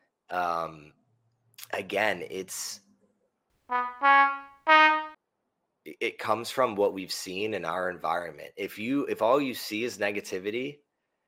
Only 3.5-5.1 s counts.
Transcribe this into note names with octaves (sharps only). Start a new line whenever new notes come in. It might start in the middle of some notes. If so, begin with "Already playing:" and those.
B3
C#4
D#4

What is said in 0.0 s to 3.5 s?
Um, again, it's